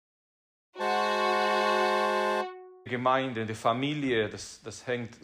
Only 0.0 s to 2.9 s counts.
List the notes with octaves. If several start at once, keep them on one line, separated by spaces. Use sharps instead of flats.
G#3 F#4 C5 A5